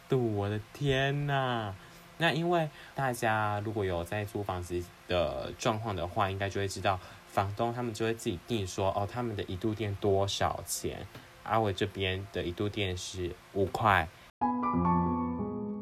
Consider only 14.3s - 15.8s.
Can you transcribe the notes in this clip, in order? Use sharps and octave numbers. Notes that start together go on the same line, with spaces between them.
B3 G#5 B5
B5 D6
F2
A5 C#6
B3
G#3